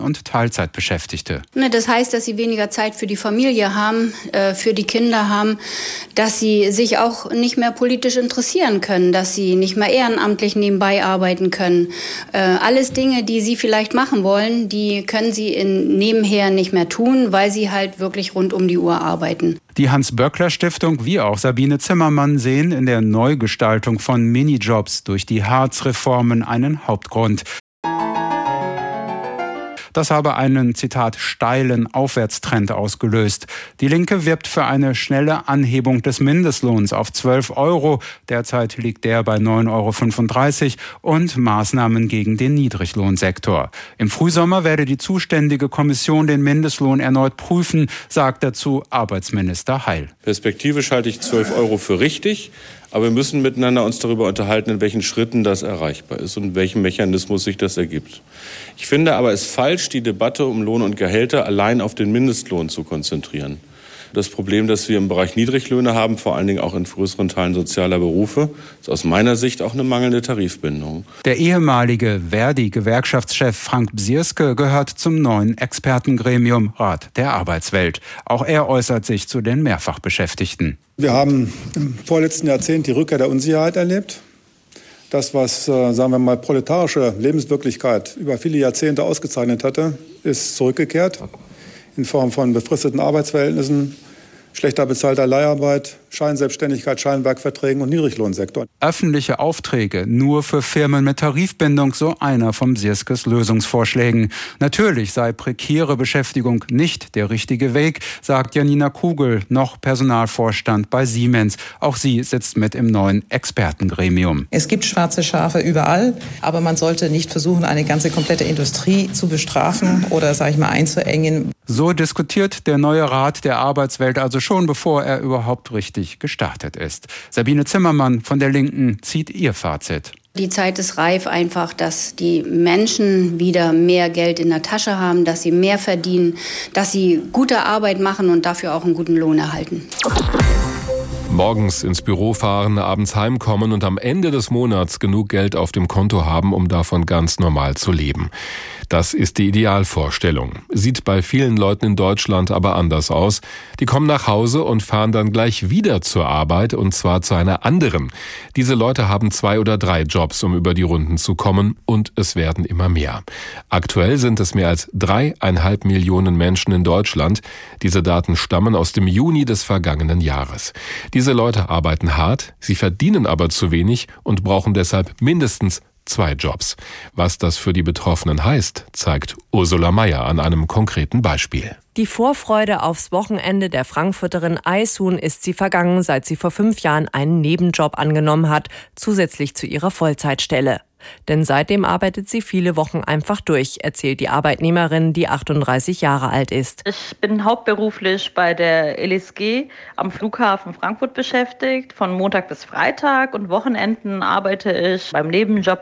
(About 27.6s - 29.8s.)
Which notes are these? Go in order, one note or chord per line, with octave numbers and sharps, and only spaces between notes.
E3 G#5 A#5
A3 A5 B5
E3 G#5 A#5
D4 G#5 A#5
C#3 G#5 A#5
F#3
C#3 F#5 G#5
A3
F#3 G5 A5
B3 G5 A5
F4 F5 G5
D4